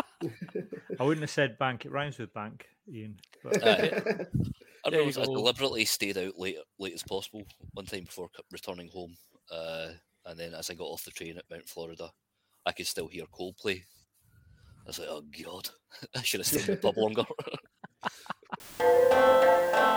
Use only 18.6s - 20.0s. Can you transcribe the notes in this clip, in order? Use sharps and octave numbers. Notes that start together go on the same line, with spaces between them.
F3 B4
C5
A3 C4 C5
C5
F3
A3 C4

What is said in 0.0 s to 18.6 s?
I wouldn't have said bank. It rhymes with bank, Ian. But uh, I There know you I go. deliberately stayed out late late as possible one time before returning home. Uh, And then as I got off the train at Mount Florida, I could still hear Coldplay. I was like, oh god, I should have stayed in the pub longer.